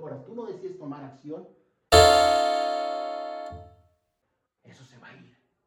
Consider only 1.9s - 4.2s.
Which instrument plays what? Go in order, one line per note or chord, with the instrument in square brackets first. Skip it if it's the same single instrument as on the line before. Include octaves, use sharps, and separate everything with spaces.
[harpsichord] C#4 D#4 F4 A4 C#5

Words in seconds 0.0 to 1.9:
horas tú no decides tomar acción,